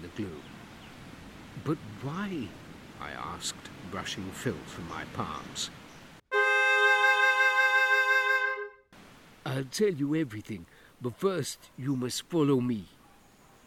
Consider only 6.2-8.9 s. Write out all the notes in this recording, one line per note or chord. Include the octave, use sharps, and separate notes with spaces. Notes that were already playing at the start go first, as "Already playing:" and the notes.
G#4 C5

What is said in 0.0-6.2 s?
the gloom. But why? I asked, brushing filth from my palms.